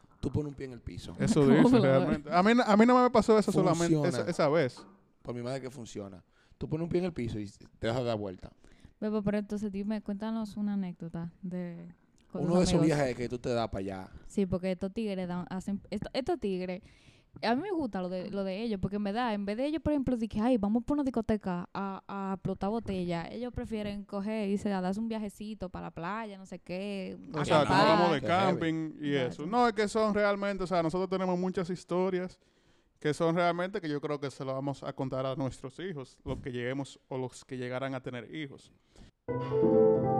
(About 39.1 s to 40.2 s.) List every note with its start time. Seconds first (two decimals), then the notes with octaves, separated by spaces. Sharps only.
39.28 C3 B4
39.51 A4
39.62 E3 A3 C4
39.74 A4
39.96 C3 A4
40.04 G4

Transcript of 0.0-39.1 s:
Tú pones un pie en el piso. Eso ¿Cómo dice realmente. A mí, no- a mí no me pasó eso solamente esa vez. Por mi madre que funciona. Tú pones un pie en el piso y te dejas dar vuelta. Bebo, pero entonces dime, cuéntanos una anécdota de... con Uno de esos viajes que tú te das para allá. Sí, porque estos tigres dan- hacen... esto- Estos tigres... A mí me gusta lo de, lo de ellos, porque en verdad, en vez de ellos, por ejemplo, de que, ay, vamos por una discoteca a, a explotar botella, ellos prefieren coger y se a darse un viajecito para la playa, no sé qué. O sea, como acampar. hablamos de camping y eso. No, es que son realmente, o sea, nosotros tenemos muchas historias que son realmente que yo creo que se lo vamos a contar a nuestros hijos, los que lleguemos o los que llegarán a tener hijos.